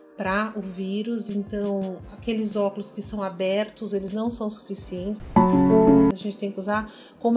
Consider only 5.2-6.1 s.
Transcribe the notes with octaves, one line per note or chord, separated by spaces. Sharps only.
F#3 A5 B5
C#3
A3
C#3